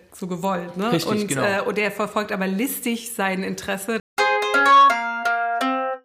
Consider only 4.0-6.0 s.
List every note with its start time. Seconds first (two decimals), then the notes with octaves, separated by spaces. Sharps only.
4.18 G#4 C5
4.42 C5
4.54 C#4
4.66 C#5
4.90 A#3 F5
5.25 A#3
5.61 C4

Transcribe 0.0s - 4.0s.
so gewollt. Ne? Richtig, und, genau. Äh, und er verfolgt aber listig sein Interesse.